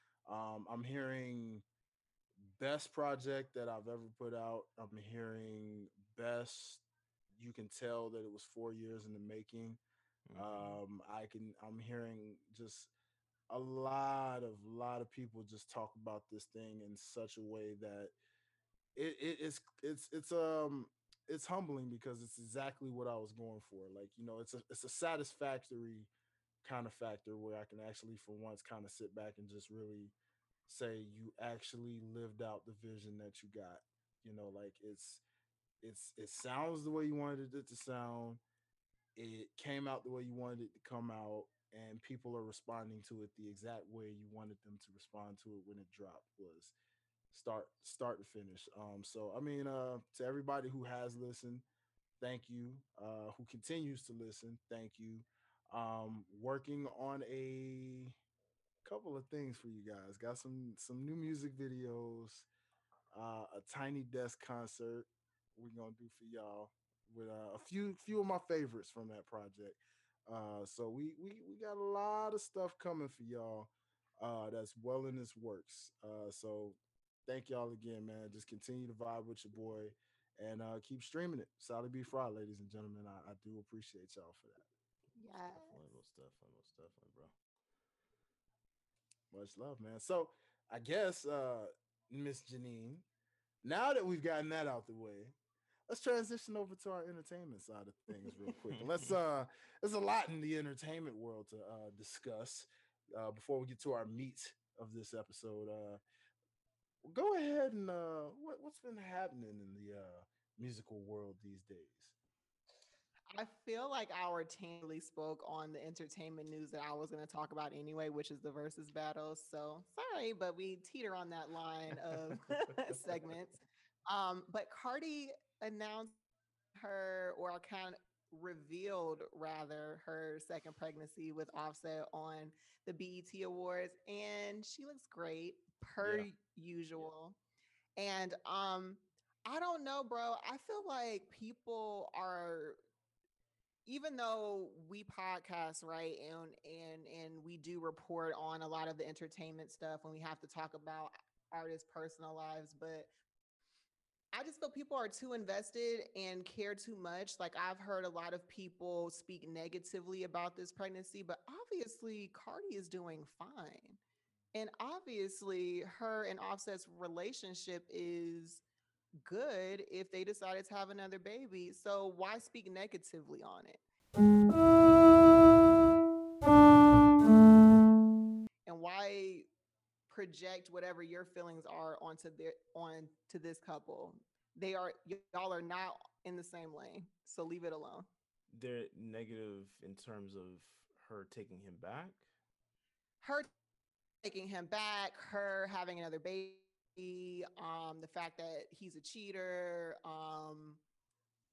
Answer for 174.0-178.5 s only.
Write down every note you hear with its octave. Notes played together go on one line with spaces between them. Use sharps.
G#3
E4
D4
A3